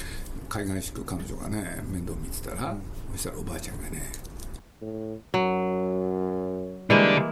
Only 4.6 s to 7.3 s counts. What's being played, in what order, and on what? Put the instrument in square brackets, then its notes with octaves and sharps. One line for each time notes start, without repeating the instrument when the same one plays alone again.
[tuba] A2
[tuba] F#2 [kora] F#3
[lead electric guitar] D3 D4 [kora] E3 G#3 A#3 [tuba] G3